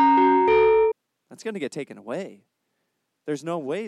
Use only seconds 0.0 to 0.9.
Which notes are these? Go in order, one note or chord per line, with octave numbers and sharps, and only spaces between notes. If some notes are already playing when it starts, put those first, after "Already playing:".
Already playing: C#4 A#5
F#4
A4